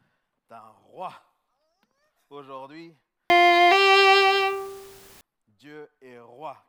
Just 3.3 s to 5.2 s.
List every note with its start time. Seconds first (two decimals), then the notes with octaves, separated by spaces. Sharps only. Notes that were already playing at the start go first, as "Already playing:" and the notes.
Already playing: F4
3.71 G4